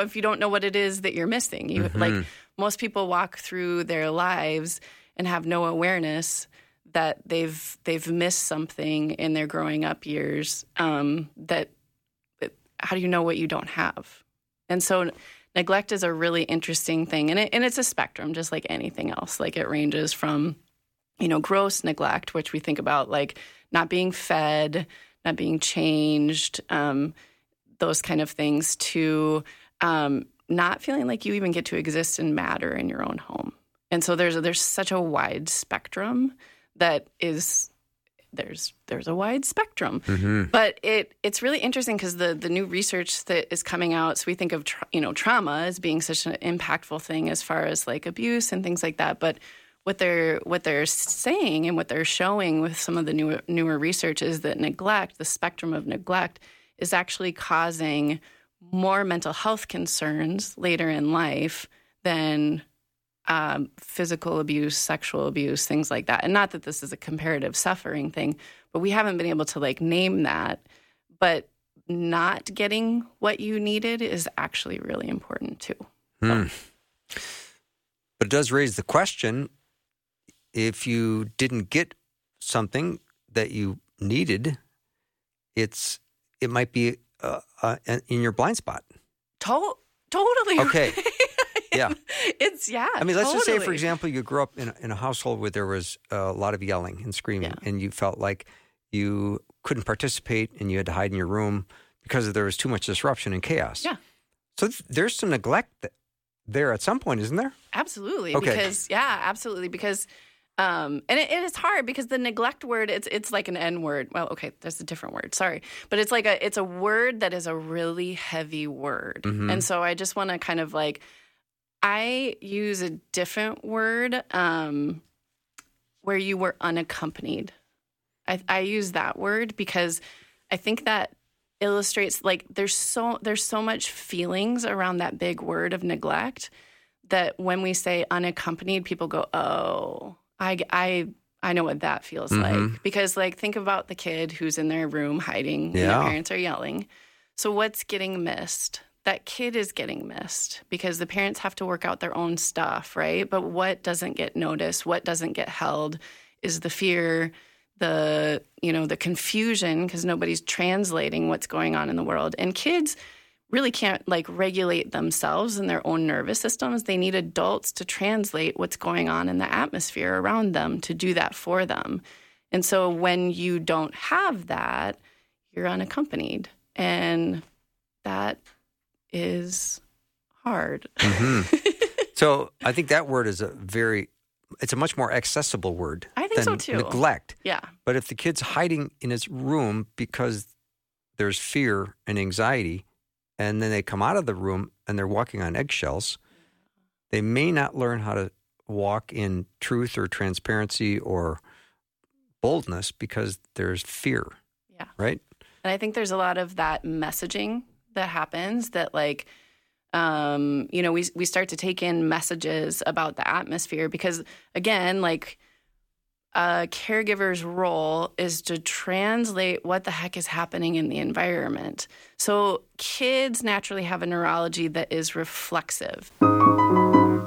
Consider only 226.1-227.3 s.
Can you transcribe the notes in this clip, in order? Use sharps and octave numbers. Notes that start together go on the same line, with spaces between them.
G#2 D#6
C#6
G#2
B5
F#3
B5
G#2 B5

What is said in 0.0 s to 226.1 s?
if you don't know what it is that you're missing. You like most people walk through their lives and have no awareness that they've they've missed something in their growing up years. Um, that, that how do you know what you don't have? And so neglect is a really interesting thing, and it, and it's a spectrum, just like anything else. Like it ranges from you know, gross neglect, which we think about like not being fed, not being changed, um, those kind of things, to um, not feeling like you even get to exist and matter in your own home. And so there's there's such a wide spectrum that is there's there's a wide spectrum, but it it's really interesting because the the new research that is coming out. So we think of tra- you know trauma as being such an impactful thing as far as like abuse and things like that, but what they're what they're saying and what they're showing with some of the newer newer research is that neglect, the spectrum of neglect, is actually causing more mental health concerns later in life than um, physical abuse, sexual abuse, things like that. And not that this is a comparative suffering thing, but we haven't been able to like name that. But not getting what you needed is actually really important too. But it does raise the question if you didn't get something that you needed, it's it might be uh, uh, in your blind spot. To- totally. Okay. Yeah. It's yeah. I mean, let's just say, for example, you grew up in a, in a household where there was a lot of yelling and screaming, Yeah. and you felt like you couldn't participate and you had to hide in your room because there was too much disruption and chaos. Yeah. So th- there's some neglect th- there at some point, isn't there? Absolutely. Okay. Because yeah, absolutely. Because um and it, it is hard because the neglect word it's it's like an N word. Well, okay, there's a different word. Sorry. But it's like a it's a word that is a really heavy word. Mm-hmm. And so I just want to kind of like I use a different word um where you were unaccompanied. I, I use that word because I think that illustrates like there's so there's so much feelings around that big word of neglect that when we say unaccompanied, people go, "Oh, I I I know what that feels Mm-hmm. like." Because like think about the kid who's in their room hiding, and their parents are yelling. So what's getting missed? That kid is getting missed because the parents have to work out their own stuff, right? But what doesn't get noticed, what doesn't get held is the fear, the, you know, the confusion because nobody's translating what's going on in the world. And kids really can't like regulate themselves and their own nervous systems. They need adults to translate what's going on in the atmosphere around them to do that for them. And so when you don't have that, you're unaccompanied. And that is hard. Mm-hmm. So I think that word is a very, it's a much more accessible word. I think so, too. Neglect. yeah. But if the kid's hiding in his room because there's fear and anxiety, and then they come out of the room and they're walking on eggshells, they may not learn how to walk in truth or transparency or boldness because there's fear, Yeah. right? And I think there's a lot of that messaging that happens that like um, you know, we we start to take in messages about the atmosphere because again, like a caregiver's role is to translate what the heck is happening in the environment. So kids naturally have a neurology that is reflexive,